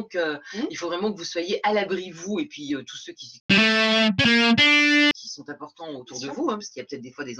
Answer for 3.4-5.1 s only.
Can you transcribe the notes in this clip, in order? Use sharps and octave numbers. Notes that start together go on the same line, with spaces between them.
G3
A3
C#4
A#3
D4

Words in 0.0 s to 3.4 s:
que Mhm. il faut vraiment que vous soyez à l'abri vous et puis euh, tous ceux qui,